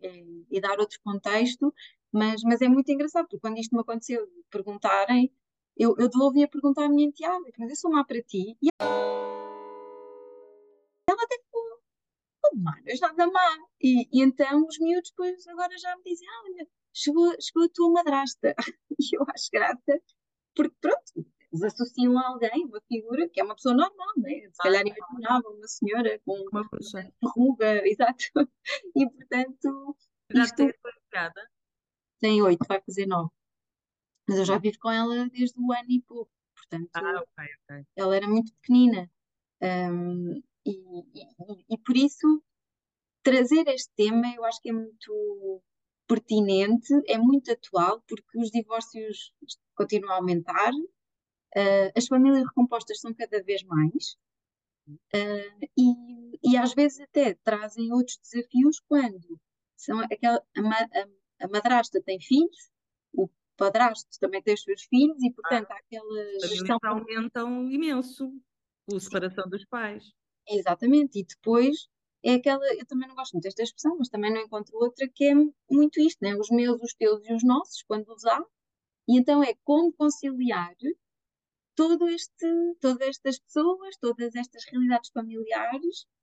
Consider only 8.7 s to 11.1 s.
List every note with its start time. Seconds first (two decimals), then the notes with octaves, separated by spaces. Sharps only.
8.80 G#3 D4 D#4 B4 F#5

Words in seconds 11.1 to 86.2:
ela até ficou, oh, mano, és nada má. E, e então os miúdos depois agora já me dizem, ah, olha, chegou, chegou a tua madrasta. E eu acho graça, porque pronto, eles associam a alguém, uma figura que é uma pessoa normal, né? Se calhar imaginava uma senhora com uma ruga, exato. E portanto. Já isto tem Tem oito, vai fazer nove. Mas eu já vivo com ela desde o ano e pouco, portanto. Ah, ok, ok. Ela era muito pequenina. Um, e, e, e por isso trazer este tema eu acho que é muito pertinente, é muito atual, porque os divórcios continuam a aumentar, uh, as famílias recompostas são cada vez mais, uh, e, e às vezes até trazem outros desafios quando são aquela, a, a, a madrasta tem filhos, o padrasto também tem os seus filhos, e portanto há aquela gestão. aumentam imenso, a separação dos pais. Exatamente, e depois é aquela, eu também não gosto muito desta expressão, mas também não encontro outra que é muito isto, né? Os meus, os teus e os nossos, quando os há. E então é como conciliar todo este, todas estas pessoas, todas estas realidades familiares,